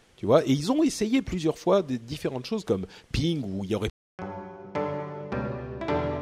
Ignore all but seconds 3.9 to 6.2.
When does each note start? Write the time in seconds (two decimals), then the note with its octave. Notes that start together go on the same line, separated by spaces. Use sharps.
4.19 G2 F#3
4.75 G2 D3 F#3 D4
5.32 C#2 B2 G3
5.81 E4
5.88 E2 B2 D3 G3 D4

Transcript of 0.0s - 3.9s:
vois. Et ils ont essayé plusieurs fois des différentes choses comme Ping, où il y aurait